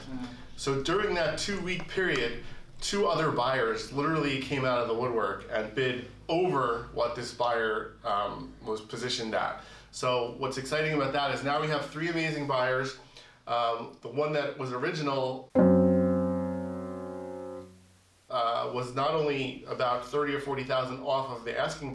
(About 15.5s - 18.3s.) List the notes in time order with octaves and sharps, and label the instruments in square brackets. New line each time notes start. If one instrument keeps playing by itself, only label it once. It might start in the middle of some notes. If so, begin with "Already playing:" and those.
[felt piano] F#2 C4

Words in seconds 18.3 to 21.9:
uh, was not only about thirty or forty thousand off of the asking